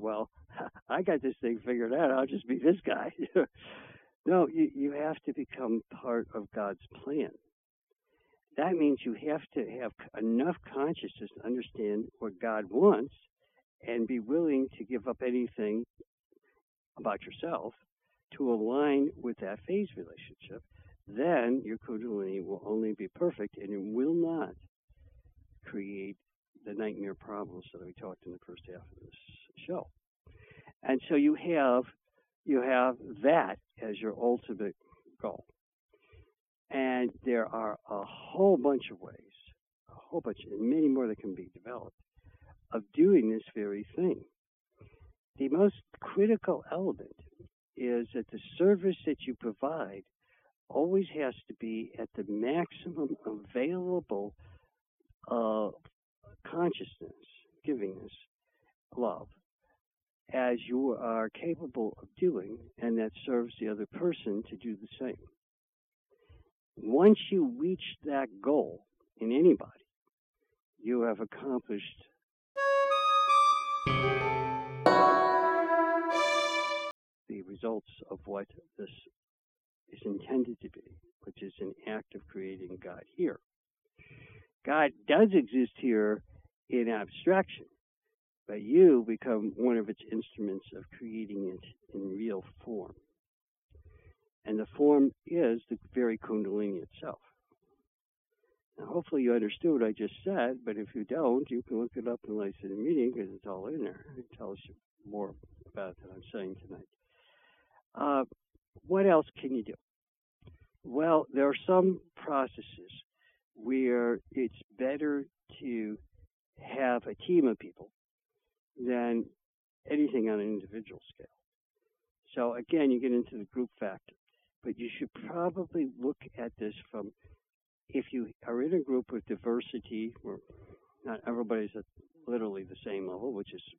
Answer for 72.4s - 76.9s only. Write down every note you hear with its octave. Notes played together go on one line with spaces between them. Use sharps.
C#5
D#6
D6
C3 C#5 D#6
G4 G#4
A4 C#7
E4 F#4 B5
D5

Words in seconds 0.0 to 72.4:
"Well, I got this thing figured out. I'll just be this guy." no, you you have to become part of God's plan. That means you have to have enough consciousness to understand what God wants and be willing to give up anything about yourself to align with that phase relationship. Then your Kundalini will only be perfect and it will not create the nightmare problems that we talked in the first half of this show. And so you have you have that as your ultimate goal. And there are a whole bunch of ways, a whole bunch, and many more that can be developed, of doing this very thing. The most critical element is that the service that you provide always has to be at the maximum available of consciousness, givingness, love, as you are capable of doing, and that serves the other person to do the same. Once you reach that goal in anybody, you have accomplished